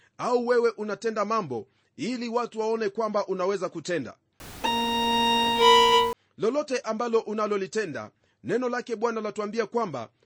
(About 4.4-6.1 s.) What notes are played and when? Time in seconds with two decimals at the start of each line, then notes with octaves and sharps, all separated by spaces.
4.64 A#3 A#5
5.57 A#4 B5